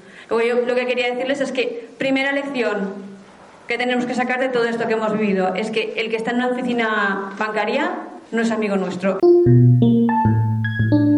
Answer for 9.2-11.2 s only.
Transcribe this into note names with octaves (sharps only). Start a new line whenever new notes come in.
F4
B2
A#3
A5
A2
G#6
A2
D4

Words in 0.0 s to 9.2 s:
Luego yo lo que quería decirles es que, primera lección que tenemos que sacar de todo esto que hemos vivido, es que el que está en una oficina bancaria no es amigo nuestro,